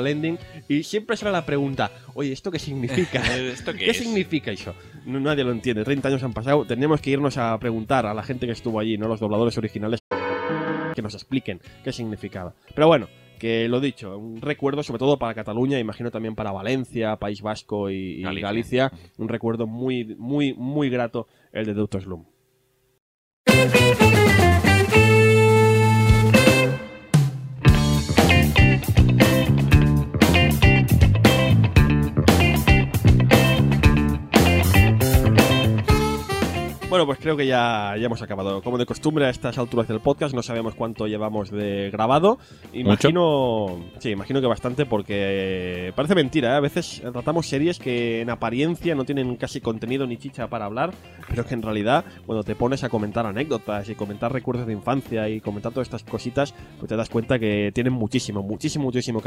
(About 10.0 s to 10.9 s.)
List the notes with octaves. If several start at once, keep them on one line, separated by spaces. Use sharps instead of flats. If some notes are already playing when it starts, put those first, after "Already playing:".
F#2 A4 B4
F#2
D#3
D#3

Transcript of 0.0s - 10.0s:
el ending y siempre será la pregunta, oye, ¿esto qué significa? ¿Esto qué ¿Qué es? significa eso? No- nadie lo entiende. 30 años han pasado. Tenemos que irnos a preguntar a la gente que estuvo allí, no los dobladores originales,